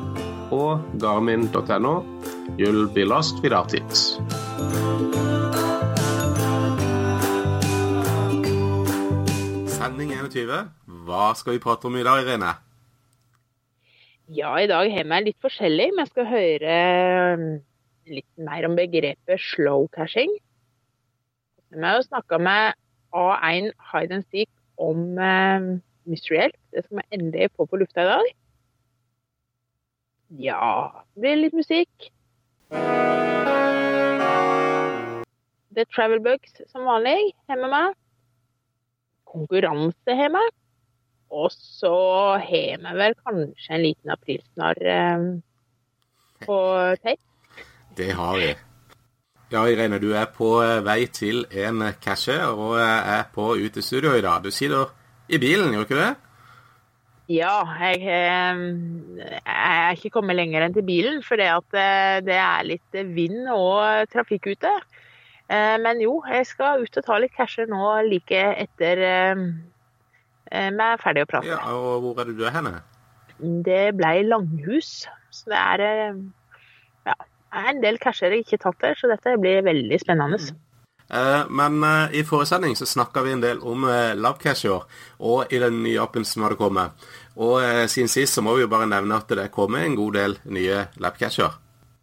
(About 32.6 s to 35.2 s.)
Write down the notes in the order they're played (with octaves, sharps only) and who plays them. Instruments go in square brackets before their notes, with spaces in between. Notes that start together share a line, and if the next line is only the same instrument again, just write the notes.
[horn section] F#2 D#3 G#3 B3 E4
C#3 G#3 C#4
D#3 A#3 C#4 F#4
A#2